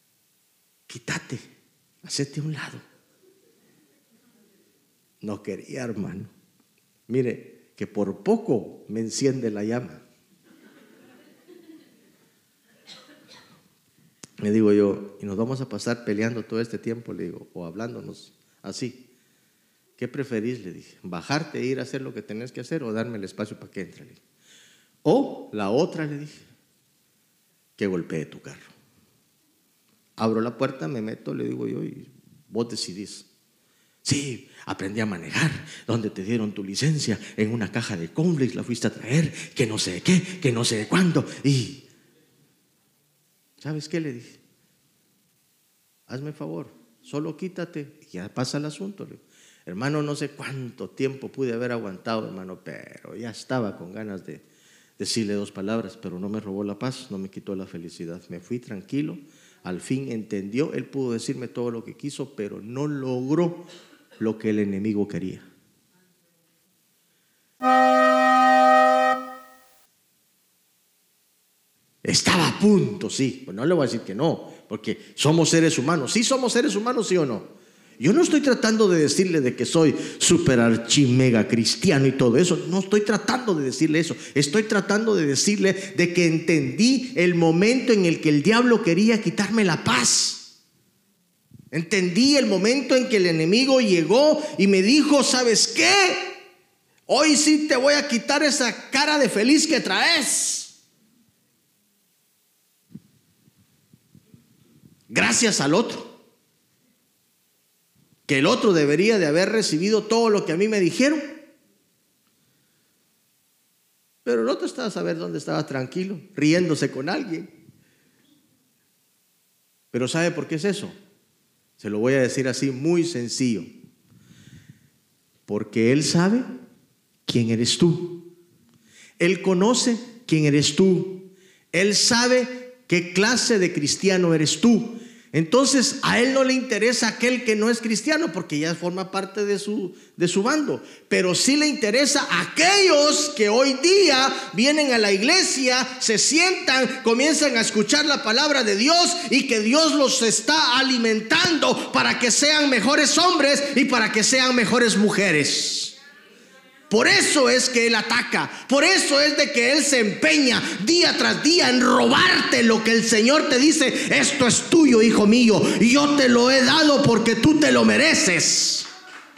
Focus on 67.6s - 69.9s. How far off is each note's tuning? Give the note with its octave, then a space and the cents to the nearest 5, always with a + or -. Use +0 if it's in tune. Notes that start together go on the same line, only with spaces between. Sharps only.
C4 -25 D#5 +5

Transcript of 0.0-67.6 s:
Quítate, hacete a un lado. No quería, hermano. Mire, que por poco me enciende la llama. Me digo yo, y nos vamos a pasar peleando todo este tiempo, le digo, o hablándonos así. ¿Qué preferís? Le dije, bajarte e ir a hacer lo que tenés que hacer o darme el espacio para que entre. O la otra, le dije, que golpee tu carro. Abro la puerta, me meto, le digo yo, y vos decidís. Sí, aprendí a manejar, donde te dieron tu licencia, en una caja de Conflex la fuiste a traer, que no sé qué, que no sé cuándo. Y ¿Sabes qué le dije? Hazme favor, solo quítate y ya pasa el asunto. Hermano, no sé cuánto tiempo pude haber aguantado, hermano, pero ya estaba con ganas de decirle dos palabras, pero no me robó la paz, no me quitó la felicidad. Me fui tranquilo, al fin entendió, él pudo decirme todo lo que quiso, pero no logró lo que el enemigo quería.